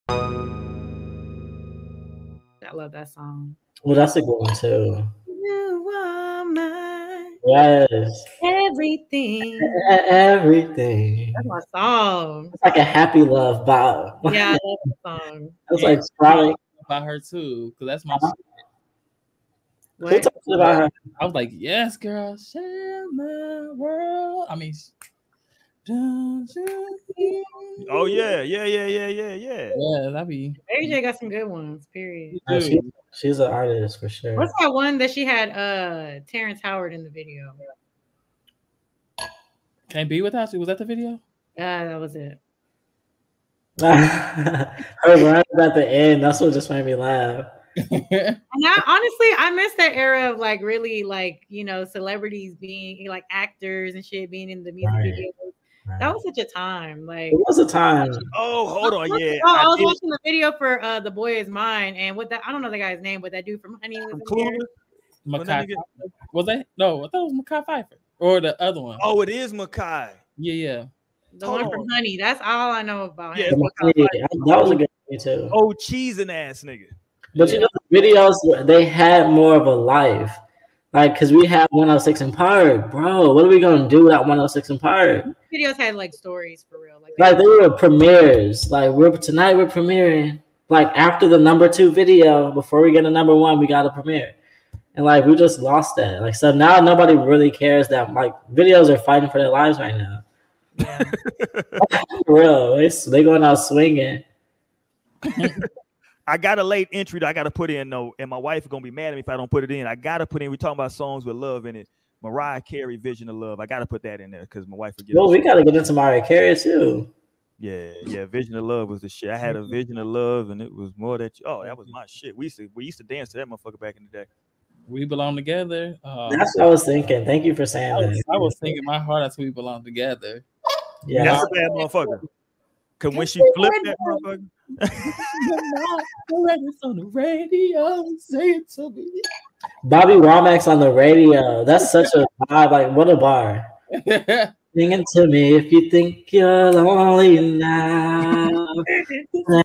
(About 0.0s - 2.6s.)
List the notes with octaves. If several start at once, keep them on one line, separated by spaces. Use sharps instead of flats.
D#2 G#2 B2 D#6